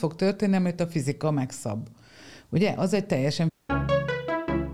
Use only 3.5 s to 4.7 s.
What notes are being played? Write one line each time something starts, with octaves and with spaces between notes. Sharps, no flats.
C#2 C#3 E3 C#4
C#5
B4
E4
C#2 C#3 E3 E4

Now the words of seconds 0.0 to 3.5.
fog történni, amit a fizika megszab. Ugye? Az egy teljesen